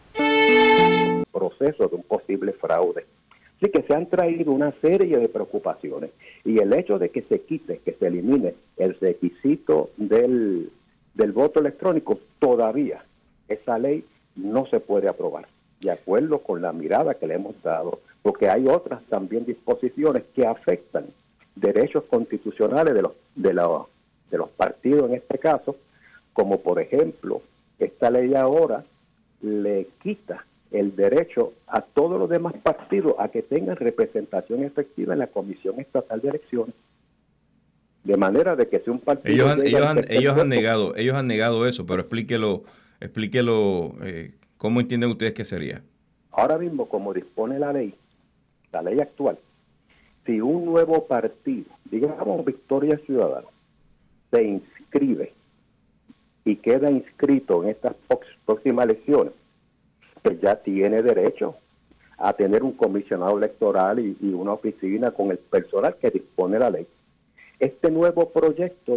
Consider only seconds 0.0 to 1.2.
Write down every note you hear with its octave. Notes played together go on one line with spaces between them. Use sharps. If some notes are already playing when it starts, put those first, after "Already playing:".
D4 A4
B3
F3
A4